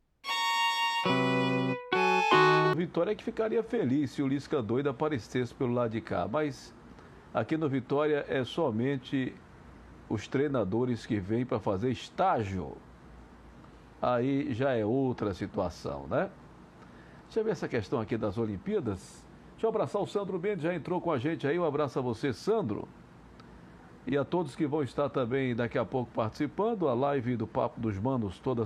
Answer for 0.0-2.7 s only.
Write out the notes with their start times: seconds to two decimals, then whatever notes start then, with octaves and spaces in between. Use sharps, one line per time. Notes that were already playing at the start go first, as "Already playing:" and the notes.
0.25 A#5 C#6
1.05 C3 F#3 B4
1.93 F#3 F#4 A4 G#5
2.31 D#3 D#4 F#4 C6